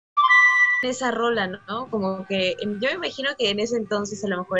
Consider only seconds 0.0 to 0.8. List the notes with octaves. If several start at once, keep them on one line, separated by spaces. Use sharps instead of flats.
D6
C6
B6